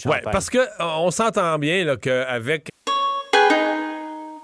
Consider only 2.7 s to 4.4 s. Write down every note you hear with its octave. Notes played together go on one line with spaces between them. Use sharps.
C#5
G#4 B4 G5 G#5
D#4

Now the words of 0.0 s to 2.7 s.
Champagne. Ouais, parce que euh, on s'entend bien là, qu'avec.